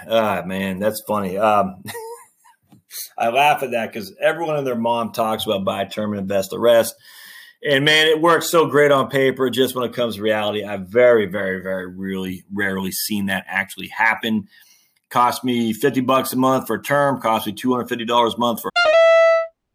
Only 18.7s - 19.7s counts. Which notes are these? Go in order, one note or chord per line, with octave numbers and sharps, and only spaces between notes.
F5
D#5
E5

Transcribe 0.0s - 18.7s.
Ah, man, that's funny. Um, I laugh at that because everyone and their mom talks about buy term and invest the rest. And man, it works so great on paper. Just when it comes to reality, I've very, very, very really rarely seen that actually happen. Cost me 50 bucks a month for a term, cost me $250 a month for